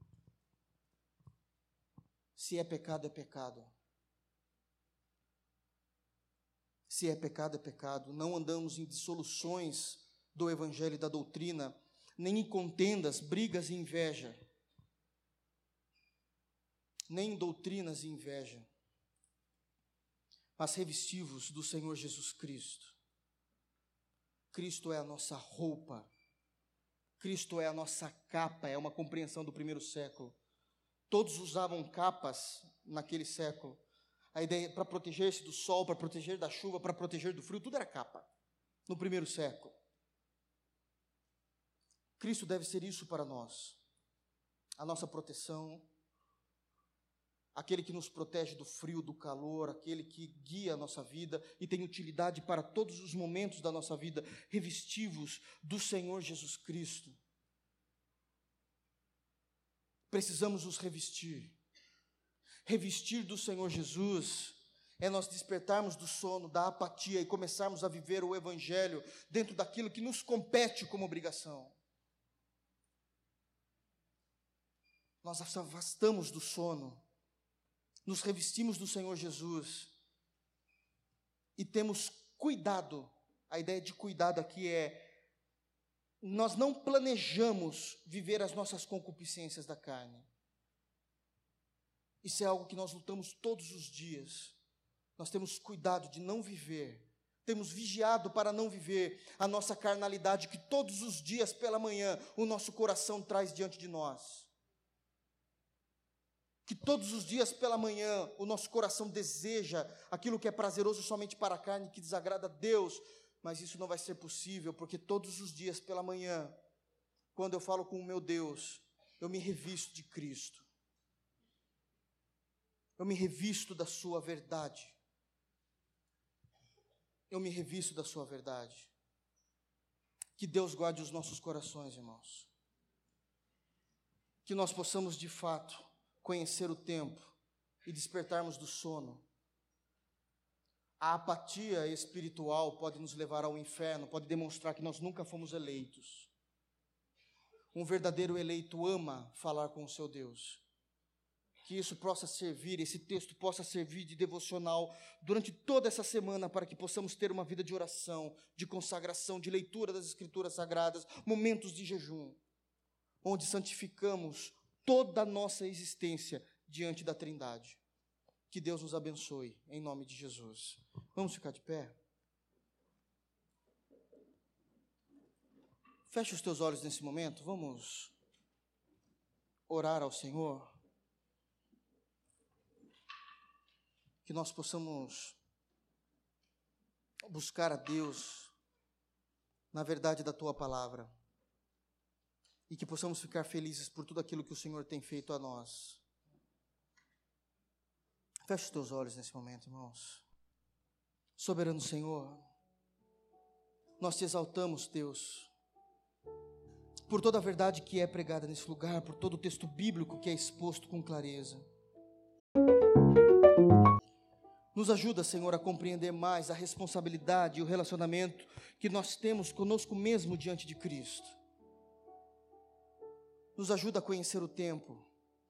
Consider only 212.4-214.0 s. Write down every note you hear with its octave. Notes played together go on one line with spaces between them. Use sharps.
C#4
B4
A4
C#2
A#4
F#4
D5
F3
G#2
C#6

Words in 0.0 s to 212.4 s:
Se é pecado, é pecado. Se é pecado, é pecado. Não andamos em dissoluções do Evangelho e da doutrina, nem em contendas, brigas e inveja. Nem em doutrinas e inveja mas revestivos do Senhor Jesus Cristo. Cristo é a nossa roupa, Cristo é a nossa capa, é uma compreensão do primeiro século. Todos usavam capas naquele século. A ideia para proteger-se do sol, para proteger da chuva, para proteger do frio, tudo era capa no primeiro século. Cristo deve ser isso para nós. A nossa proteção, aquele que nos protege do frio, do calor, aquele que guia a nossa vida e tem utilidade para todos os momentos da nossa vida, revestivos do Senhor Jesus Cristo. Precisamos nos revestir. Revestir do Senhor Jesus é nós despertarmos do sono, da apatia e começarmos a viver o Evangelho dentro daquilo que nos compete como obrigação. Nós afastamos do sono nos revestimos do Senhor Jesus e temos cuidado. A ideia de cuidado aqui é nós não planejamos viver as nossas concupiscências da carne. Isso é algo que nós lutamos todos os dias. Nós temos cuidado de não viver, temos vigiado para não viver a nossa carnalidade que todos os dias pela manhã o nosso coração traz diante de nós que todos os dias pela manhã o nosso coração deseja aquilo que é prazeroso somente para a carne, que desagrada a Deus, mas isso não vai ser possível, porque todos os dias pela manhã, quando eu falo com o meu Deus, eu me revisto de Cristo, eu me revisto da Sua verdade, eu me revisto da Sua verdade. Que Deus guarde os nossos corações, irmãos. Que nós possamos de fato conhecer o tempo e despertarmos do sono. A apatia espiritual pode nos levar ao inferno, pode demonstrar que nós nunca fomos eleitos. Um verdadeiro eleito ama falar com o seu Deus. Que isso possa servir, esse texto possa servir de devocional durante toda essa semana, para que possamos ter uma vida de oração, de consagração, de leitura das Escrituras Sagradas, momentos de jejum, onde santificamos toda a nossa existência diante da Trindade. Que Deus nos abençoe, em nome de Jesus. Vamos ficar de pé? Feche os teus olhos nesse momento, vamos orar ao Senhor. Que nós possamos buscar a Deus na verdade da tua palavra e que possamos ficar felizes por tudo aquilo que o Senhor tem feito a nós. Feche os teus olhos nesse momento, irmãos. Soberano Senhor, nós te exaltamos, Deus, por toda a verdade que é pregada nesse lugar, por todo o texto bíblico que é exposto com clareza.